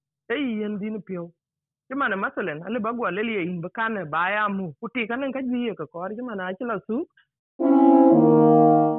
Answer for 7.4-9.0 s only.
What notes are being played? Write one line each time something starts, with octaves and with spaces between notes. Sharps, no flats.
C4 C#4 E4
D#3 A#3